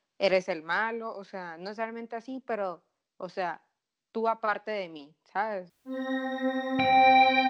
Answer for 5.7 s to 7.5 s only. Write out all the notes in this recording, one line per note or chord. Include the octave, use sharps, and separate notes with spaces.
C4 A#6
G5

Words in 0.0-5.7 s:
eres el malo, o sea, no es realmente así, pero, o sea, tú aparte de mí, ¿sabes?